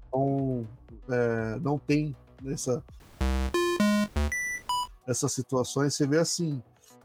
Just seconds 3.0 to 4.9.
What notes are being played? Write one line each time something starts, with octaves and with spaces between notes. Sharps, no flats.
C2
F4
G#3
D2
B6
B5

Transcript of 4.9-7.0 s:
essas situações. Você vê assim,